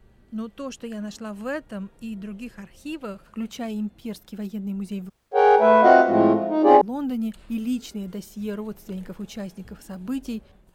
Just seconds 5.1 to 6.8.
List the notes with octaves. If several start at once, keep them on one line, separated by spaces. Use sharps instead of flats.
G#4 A#4 C#5 F#5 G5
A3 B4 E5
C4 F4 F#4 D#5 F5 F#5
A2 F3 G#3 A3 C4 F4
D#4
C4 C#4 F4 G4 G#4 D5